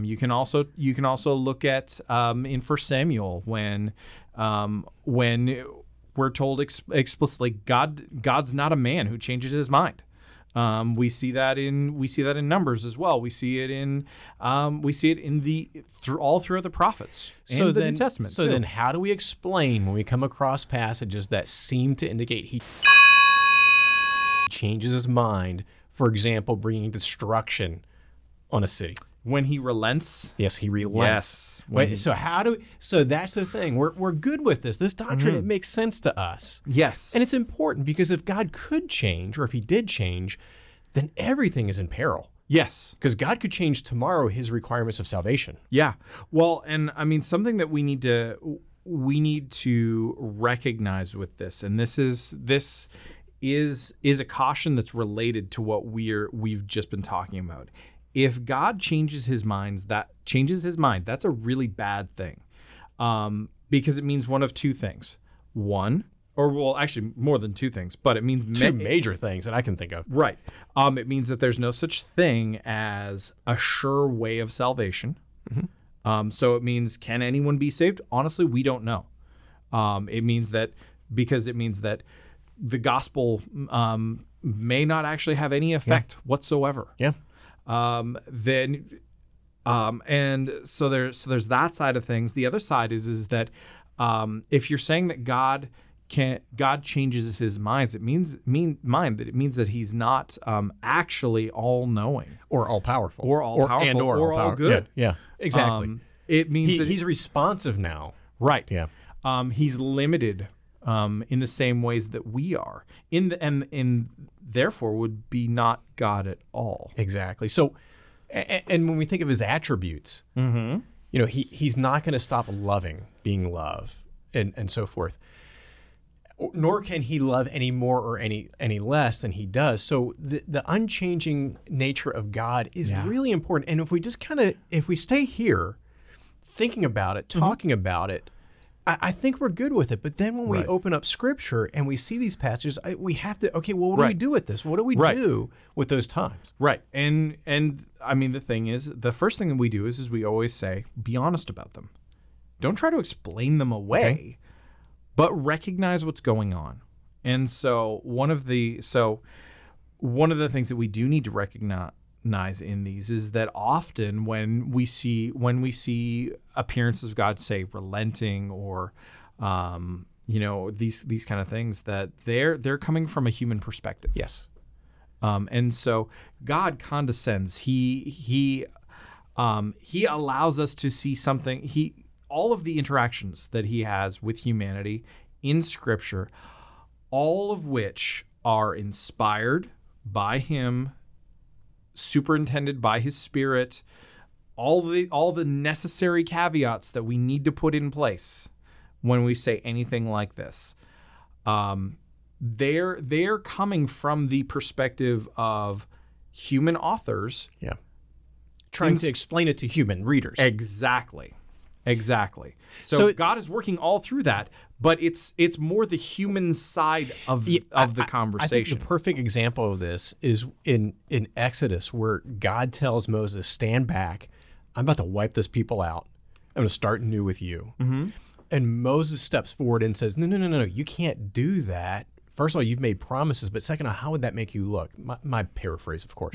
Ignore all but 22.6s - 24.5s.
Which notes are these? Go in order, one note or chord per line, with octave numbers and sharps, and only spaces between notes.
C#6 G#6 D#7 F#7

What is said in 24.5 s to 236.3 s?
changes his mind? For example, bringing destruction on a city. when he relents, Yes, he relents. Yes, Wait, he- so how do? So that's the thing. We're we're good with this. This doctrine Mm-hmm. it makes sense to us. yes, And it's important because if God could change, or if He did change, then everything is in peril. yes, Because God could change tomorrow His requirements of salvation. Yeah. Well, and I mean something that we need to we need to recognize with this and this is this is is a caution that's related to what we're we've just been talking about. If God changes his minds that changes his mind, that's a really bad thing. Um, because it means one of two things. One, or well, actually more than two things, but it means Two ma- major things that I can think of. Right. Um, it means that there's no such thing as a sure way of salvation. Um, so it means can anyone be saved? Honestly, we don't know. Um, it means that because it means that the gospel um, may not actually have any effect whatsoever. Yeah. Um, then, um, and so there's so there's that side of things. The other side is is that um, if you're saying that God can God changes his minds, it means mean mind that it means that he's not um, actually all knowing Or all powerful. or all powerful and or, or all all-power- good. Yeah. yeah, exactly. Um, it means he, that he's responsive now. right. Yeah. Um, he's limited um, in the same ways that we are. In the and and therefore would be not God at all. Exactly. So, and, and when we think of his attributes, Mm-hmm. you know, he he's not going to stop loving, being love, and and so forth. Or- nor can he love any more or any any less than he does. So the the unchanging nature of God is Yeah. really important. And if we just kind of if we stay here, thinking about it, Mm-hmm. talking about it. I I think we're good with it, but then when we open up Scripture and we see these passages, I, we have to. Okay, well, what do we do with this? What do we Right. do with those times? Right. And and I mean the thing is the first thing that we do is is we always say be honest about them. Don't try to explain them away, Okay. But recognize what's going on. And so one of the so one of the things that we do need to recognize in these is that often when we see when we see appearances of God say relenting or um, you know these these kind of things that they're they're coming from a human perspective. Yes. Um, and so God condescends. He he um, he allows us to see something. He all of the interactions that he has with humanity in Scripture, all of which are inspired by him, superintended by his Spirit. All the all the necessary caveats that we need to put in place when we say anything like this um, they're they're coming from the perspective of human authors. Yeah. Trying Ins- to explain it to human readers. Exactly. Exactly. So, So- God is working all through that, but it's it's more the human side of Yeah, of the I- conversation. I think the perfect example of this is in in Exodus, where God tells Moses, "Stand back. I'm about to wipe this people out. I'm going to start new with you." Mm-hmm. And Moses steps forward and says, "No, no, no, no, no. You can't do that. First of all, you've made promises, but second of all, how would that make you look?" My, my paraphrase, of course.